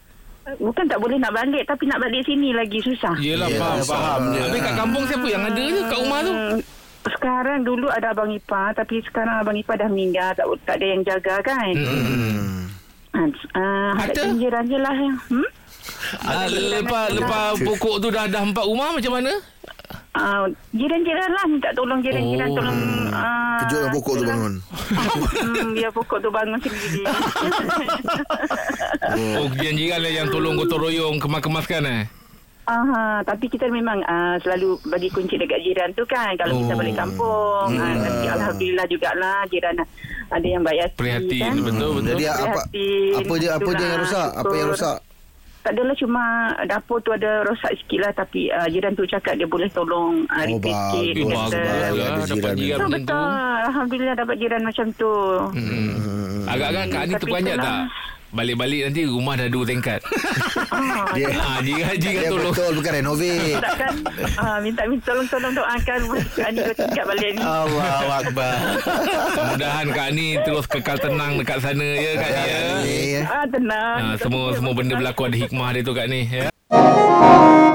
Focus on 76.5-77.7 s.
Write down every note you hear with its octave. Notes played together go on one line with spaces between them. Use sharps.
C3 D#3 F#3 A#3 D#5
D#5
G#4
F4
C3 D#3 F#3 A#3 D#4
F4
D#4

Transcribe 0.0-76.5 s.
bukan tak boleh nak balik tapi nak balik sini lagi susah. Yelah Yelah, faham faham. faham. Habis kat kampung siapa yang ada je kat rumah tu? Hmm, Sekarang dulu ada abang ipar tapi sekarang abang ipar dah meninggal tak tak ada yang jaga kan. Hmm. Harta? harap jiran je lah. Hmm? Ah, lepas lepas pokok tu dah dah empat rumah macam mana? Uh, jiran-jiran lah minta tolong jiran-jiran Oh. tolong uh, Kejutkan pokok tu bangun. hmm, biar pokok tu bangun sendiri. Oh, jiran-jiran lah yang tolong gotong royong kemas-kemaskan eh. Aha, tapi kita memang uh, selalu bagi kunci dekat jiran tu kan kalau oh. kita balik kampung. Hmm. Uh, tapi alhamdulillah jugalah jiran ada yang baik hati Prihatin kan. betul betul. Jadi apa Prihatin, apa je apa je yang rosak? Apa yang rosak? Tak adalah cuma dapur tu ada rosak sikit lah tapi uh, jiran tu cakap dia boleh tolong uh, Oh, repair bagus. sikit. Betul. bagus kata. Lah dapat jiran jiran Betul, betul. Alhamdulillah dapat jiran macam tu. Hmm. Agak-agak Kak Ani terperanjat itulah. tak? Balik-balik nanti rumah dah dua tingkat. Ah, Dia Ah, jiran jiran dia tolong. betul bukan renovate. takkan ah, minta-minta tolong-tolong doakan rumah Ani kau tingkat balik ni. Allahu Akbar. Mudah-mudahan Kak Ani terus kekal tenang dekat sana ya Kak Ni ya. Ya. Ah, tenang. Ah, semua semua benda berlaku ada hikmah dia tu Kak Ni ya.